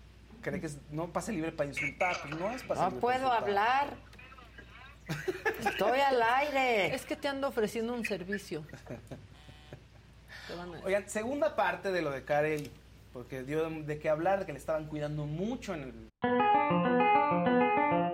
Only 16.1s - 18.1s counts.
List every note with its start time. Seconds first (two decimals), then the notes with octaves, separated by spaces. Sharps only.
16.24 B3
16.40 G#4
16.54 D4
16.70 F3
16.85 B3
17.00 G#4
17.15 D4
17.31 F3
17.46 B3
17.61 G#4
17.77 D4
17.91 F3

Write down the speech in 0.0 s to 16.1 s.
cree que es, no pase libre para insultar. Pues no es pase No libre para puedo hablar. Estoy al aire. Es que te ando ofreciendo un servicio. A. Oigan, segunda parte de lo de Karel, porque dio de, qué hablar, de que le estaban cuidando mucho en el,